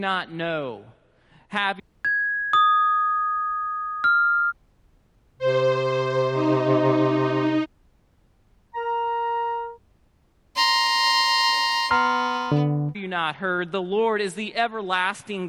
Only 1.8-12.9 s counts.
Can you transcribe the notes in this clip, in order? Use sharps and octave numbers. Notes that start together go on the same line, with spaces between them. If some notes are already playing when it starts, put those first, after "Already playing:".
G#6
D#6
F6
C3 C5
D#4
A#4 A#5
A#5 C6
B3 A#5 C6 F6
D3